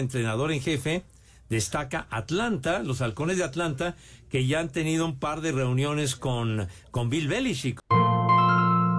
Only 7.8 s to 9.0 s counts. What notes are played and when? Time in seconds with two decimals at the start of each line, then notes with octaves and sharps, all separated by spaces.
7.90 A#2 F3 A3 C6
8.29 C6
8.38 E6
8.48 F6
8.58 E6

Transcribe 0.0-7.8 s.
entrenador en jefe, destaca Atlanta, los halcones de Atlanta, que ya han tenido un par de reuniones con, con Bill Belichick.